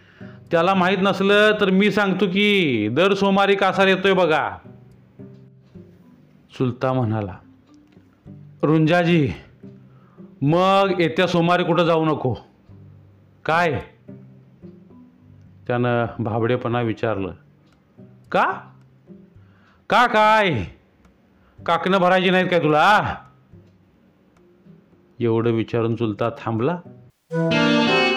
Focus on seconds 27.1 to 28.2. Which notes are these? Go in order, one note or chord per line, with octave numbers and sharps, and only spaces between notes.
E3 B4
A#3 D4
C4 F#4 G4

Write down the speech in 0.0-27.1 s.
त्याला माहीत नसलं तर मी सांगतो की दर सोमवारी कासार येतोय बघा. चुलता म्हणाला रुंजाजी मग येत्या सोमवारी कुठं जाऊ नको? काय? त्यानं भाबडेपणा विचारलं. का? का काय? काकणं भरायची नाहीत काय तुला? एवढं विचारून चुलता थांबला